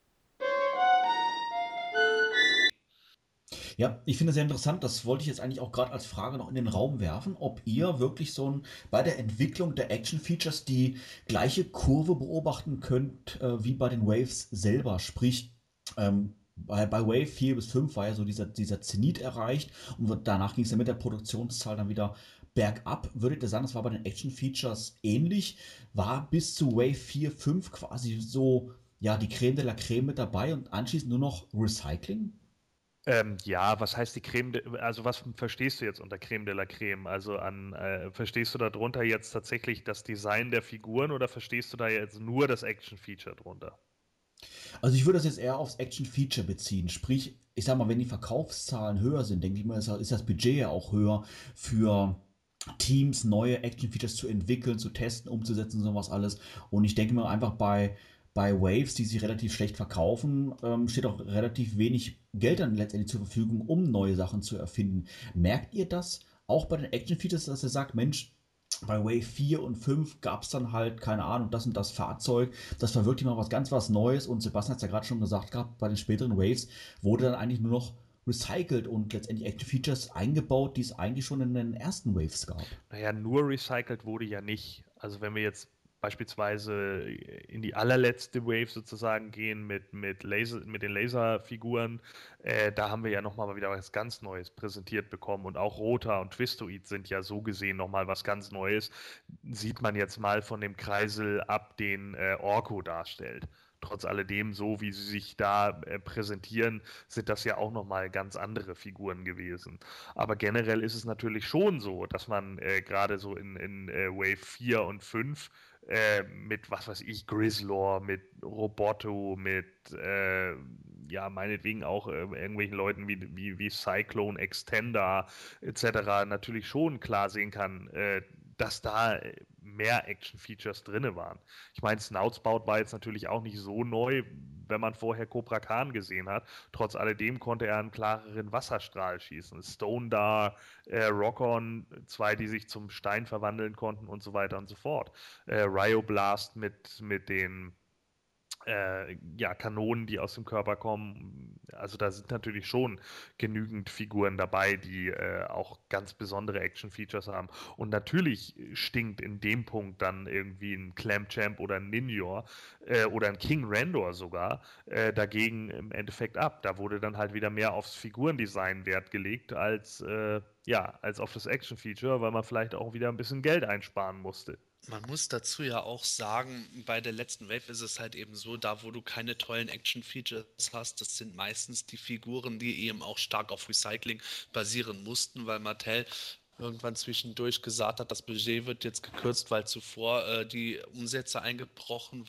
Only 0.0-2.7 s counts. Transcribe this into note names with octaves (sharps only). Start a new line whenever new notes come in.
C5 C#5
F#5
A#5
F5
A4 F#6
A6 B6